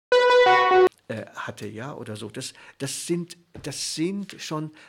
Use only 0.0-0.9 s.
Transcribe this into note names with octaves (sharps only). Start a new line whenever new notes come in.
B4
B4
F#4
F#4